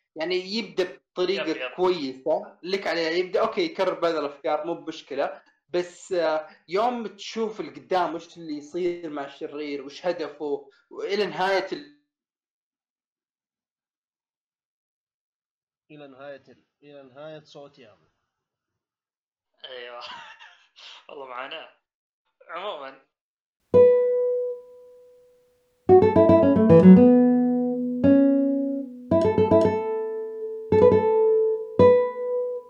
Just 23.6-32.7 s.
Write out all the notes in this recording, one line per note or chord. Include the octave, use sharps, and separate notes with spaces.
B4
F#4
A4
E4
E4
C#4
A3
E3
F#3
B3
C#4
E4
A4
A4
E4
A4
A4
B4
A4
B4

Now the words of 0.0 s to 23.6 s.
يعني يبدأ يب- بطريقة يب. كويسة. لك عليها يبدأ أوكي يكرر بعض الأفكار مو بمشكلة. بس آه، يوم تشوف القدام وش اللي يصير مع الشرير وش هدفه وإلى نهاية ال... إلى نهاية ال... إلى نهاية صوت يا من أيوه. والله معاناه عموما